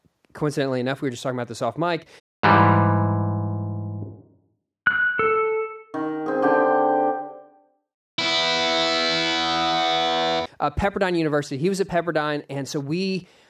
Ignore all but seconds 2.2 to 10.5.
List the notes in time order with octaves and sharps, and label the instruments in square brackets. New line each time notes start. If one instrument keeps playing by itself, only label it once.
[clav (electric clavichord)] G#2 E3 G3
[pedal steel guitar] F#6
A4
[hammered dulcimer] D#3
C4 G#4
D3 G4 G5
[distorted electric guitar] B3 E4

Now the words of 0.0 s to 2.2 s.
Coincidentally enough, we were just talking about this off mic.